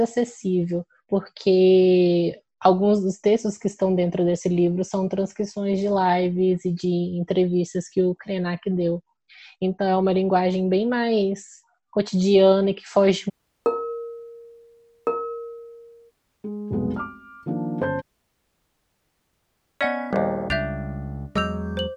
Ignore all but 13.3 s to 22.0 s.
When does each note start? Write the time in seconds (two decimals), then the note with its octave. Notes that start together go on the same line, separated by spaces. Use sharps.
13.66 A#4
15.07 A#4
16.44 G#3
16.71 F1 B1 G#3 B3
16.96 D6 F6
17.46 D#3 F3 A#3 D4
17.80 G1 C#4 C5 A5 G6
19.81 B3 C#4 D5 D#5 F#5 G#5 B6
20.13 A#1 D#2 G3
20.50 C#2 D4 E5 G6 F7
21.36 E2 F#3 G#3 D#5 D6 E6 G6 F7
21.77 C5 F#7